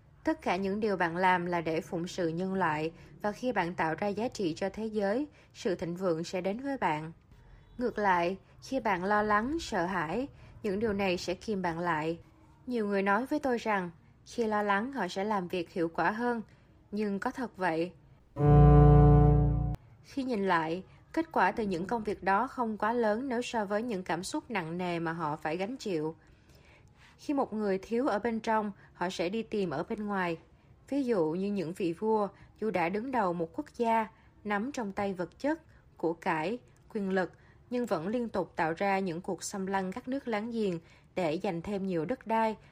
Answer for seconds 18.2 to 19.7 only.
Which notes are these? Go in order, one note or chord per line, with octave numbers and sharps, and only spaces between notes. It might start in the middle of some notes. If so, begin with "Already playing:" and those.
A#1 D3